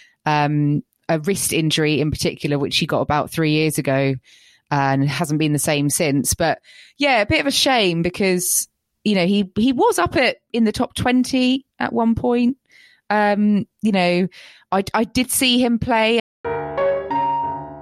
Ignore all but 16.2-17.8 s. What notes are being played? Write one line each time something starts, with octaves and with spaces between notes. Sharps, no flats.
D2 A#4
G3 C#5
C#3 A#5
D2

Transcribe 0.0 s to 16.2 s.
um, a wrist injury in particular, which he got about three years ago and hasn't been the same since. But yeah, a bit of a shame because, you know, he, he was up at in the top 20 at one point. Um, you know, I, I did see him play.